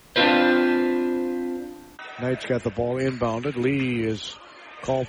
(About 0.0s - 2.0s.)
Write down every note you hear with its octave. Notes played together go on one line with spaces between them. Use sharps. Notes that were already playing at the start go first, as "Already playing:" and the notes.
C4 D4 F4 B4 C5